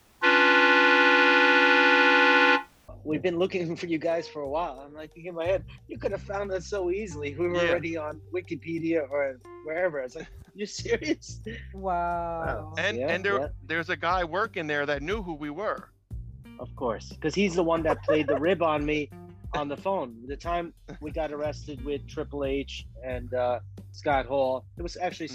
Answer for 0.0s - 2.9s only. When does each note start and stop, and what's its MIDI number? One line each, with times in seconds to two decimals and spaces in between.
0.22 2.55 61
0.22 2.55 62
0.22 2.55 65
0.22 2.55 71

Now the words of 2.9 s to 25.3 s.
"We've been looking for you guys for a while." I'm like, in my head, you could have found us so easily. We were yeah. already on Wikipedia or wherever. I was like, "You serious?" Wow. And yeah, and there yeah. there's a guy working there that knew who we were. Of course, because he's the one that played the rib on me on the phone. The time we got arrested with Triple H and uh, Scott Hall, it was actually mm.